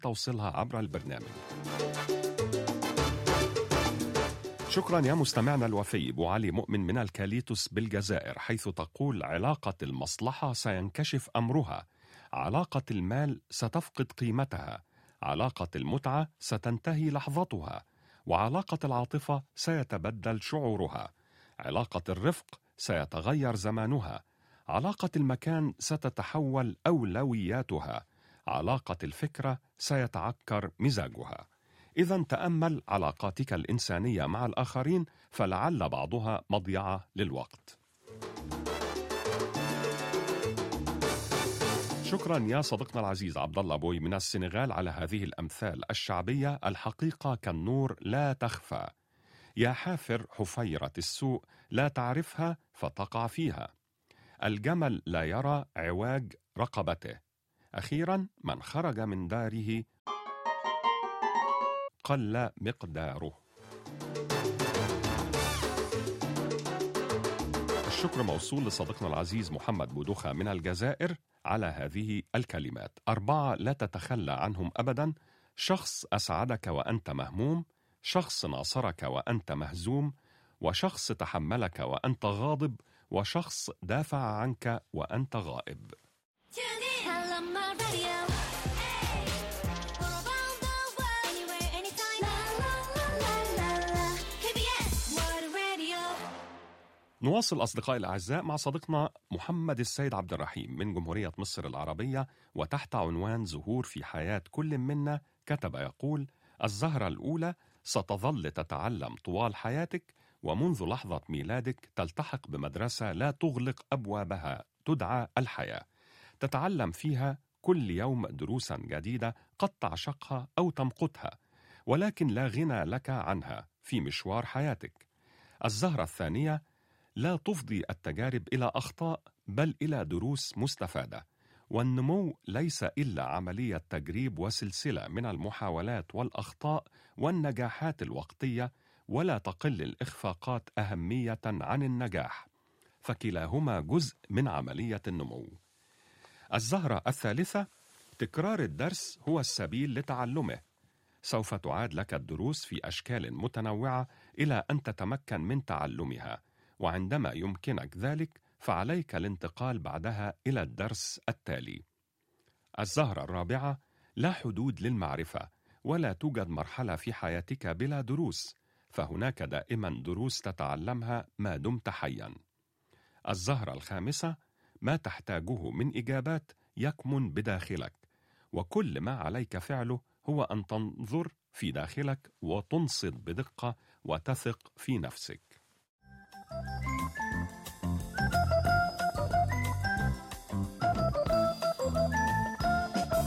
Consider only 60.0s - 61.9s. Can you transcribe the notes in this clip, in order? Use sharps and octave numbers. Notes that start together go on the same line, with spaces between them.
G#4 C6 D6
C#5
D#5 A#5 C6
A#4 A#5 C6
A#4 A#5 C6
G4
G#4 A5 B5
A#5 C6
C#5
B5 C#6
C#5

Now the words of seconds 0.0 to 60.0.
توصيلها عبر البرنامج. شكرا يا مستمعنا الوفي أبو علي مؤمن من الكاليتوس بالجزائر حيث تقول علاقة المصلحة سينكشف أمرها علاقة المال ستفقد قيمتها علاقة المتعة ستنتهي لحظتها وعلاقة العاطفة سيتبدل شعورها علاقة الرفق سيتغير زمانها علاقة المكان ستتحول أولوياتها علاقة الفكرة سيتعكر مزاجها. إذا تأمل علاقاتك الإنسانية مع الآخرين فلعل بعضها مضيعة للوقت. شكرا يا صديقنا العزيز عبد الله بوي. من السنغال على هذه الأمثال الشعبية الحقيقة كالنور لا تخفى. يا حافر حفيرة السوء لا تعرفها فتقع فيها. الجمل لا يرى عواج رقبته. أخيرا من خرج من داره